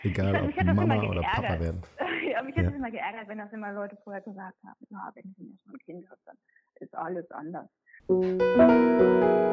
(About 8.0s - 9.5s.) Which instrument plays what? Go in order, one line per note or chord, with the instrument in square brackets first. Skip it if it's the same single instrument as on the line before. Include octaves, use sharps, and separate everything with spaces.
[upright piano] F#3
[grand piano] B4
[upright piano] B3 E4
[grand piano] A#4
[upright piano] F#3 [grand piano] B4
[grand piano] G#4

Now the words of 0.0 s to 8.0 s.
Egal, ich, ob Mama oder Papa werden. ja, mich hat ja. immer geärgert, wenn das immer Leute vorher gesagt haben, ja, wenn du erstmal ein Kind hast, dann ist alles anders.